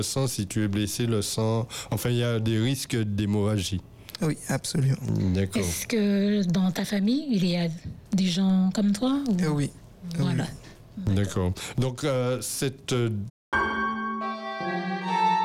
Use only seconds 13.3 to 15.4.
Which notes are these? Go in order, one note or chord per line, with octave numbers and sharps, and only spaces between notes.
A3 G4 C#6 G6
G4 E5
F3 F#3 G#6
A4 A#5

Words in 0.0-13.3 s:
sang, si tu es blessé, le sang. Enfin, il y a des risques d'hémorragie. Oui, absolument. D'accord. Est-ce que dans ta famille, il y a des gens comme toi ou- Euh, oui. Voilà. D'accord. Donc, euh, cette, euh,